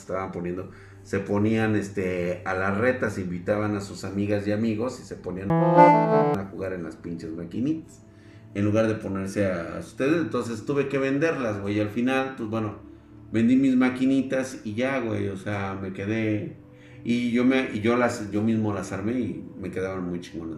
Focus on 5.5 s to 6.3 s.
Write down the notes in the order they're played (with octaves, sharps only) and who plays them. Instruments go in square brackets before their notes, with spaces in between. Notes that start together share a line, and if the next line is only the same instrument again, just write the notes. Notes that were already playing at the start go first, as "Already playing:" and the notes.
Already playing: [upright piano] E3
[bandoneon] F3
D4
A3
D3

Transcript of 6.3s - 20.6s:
a jugar en las pinches maquinitas en lugar de ponerse a ustedes. Entonces tuve que venderlas, güey. Al final, pues bueno, vendí mis maquinitas y ya, güey. O sea, me quedé. Y yo, me, y yo, las, yo mismo las armé y me quedaban muy chingones,